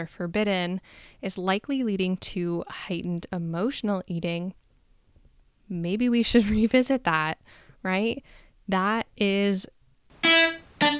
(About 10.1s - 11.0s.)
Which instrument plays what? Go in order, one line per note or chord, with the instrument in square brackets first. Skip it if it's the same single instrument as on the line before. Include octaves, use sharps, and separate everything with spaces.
[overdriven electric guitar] E4
D4